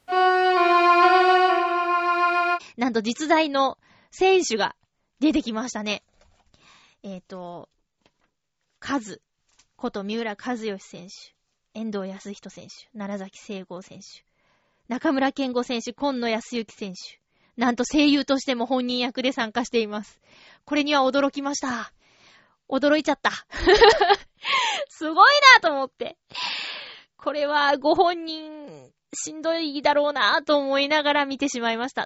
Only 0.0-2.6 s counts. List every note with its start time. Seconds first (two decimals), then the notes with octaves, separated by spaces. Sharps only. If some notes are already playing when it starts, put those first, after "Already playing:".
0.10 F#4
0.57 F4
1.02 F#4
1.48 F4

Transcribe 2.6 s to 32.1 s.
なんと実在の選手が出てきましたね。えっ、と、カズこと三浦和義選手、遠藤康人選手、奈良崎聖剛選手、中村健吾選手、今野康之選手、なんと声優としても本人役で参加しています。これには驚きました。驚いちゃった。すごいなと思って。これはご本人しんどいだろうなと思いながら見てしまいました。